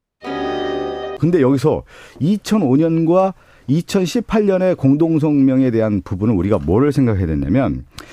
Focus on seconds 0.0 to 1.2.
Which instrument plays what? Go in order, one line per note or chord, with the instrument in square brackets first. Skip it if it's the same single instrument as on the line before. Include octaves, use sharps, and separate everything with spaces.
[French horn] D2 [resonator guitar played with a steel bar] B3 C#4 [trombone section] G4 [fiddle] D#5